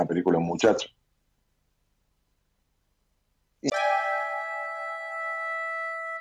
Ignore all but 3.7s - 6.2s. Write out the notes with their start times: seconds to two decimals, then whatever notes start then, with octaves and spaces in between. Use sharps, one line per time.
3.72 D5 E5 G5 G#5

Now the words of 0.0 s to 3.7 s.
la película a un muchacho. Y